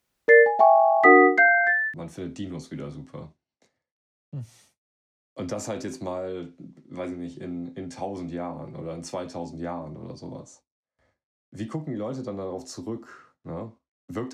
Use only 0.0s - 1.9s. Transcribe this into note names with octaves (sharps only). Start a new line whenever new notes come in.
A#4 D5 A6 C7
G#5
E5 G5 G#5 C#6
D4 F#4 A#4 F#5 D#6 B6
F5 G6 C7
A6